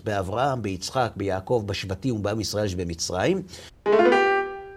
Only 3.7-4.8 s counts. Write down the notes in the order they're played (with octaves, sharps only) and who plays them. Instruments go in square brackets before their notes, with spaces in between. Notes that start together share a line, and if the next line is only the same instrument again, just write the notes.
[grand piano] G#3
A3
F4
B3
G4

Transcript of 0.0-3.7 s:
באברהם, ביצחק, ביעקב, בשבטים ובעם ישראל שבמצרים,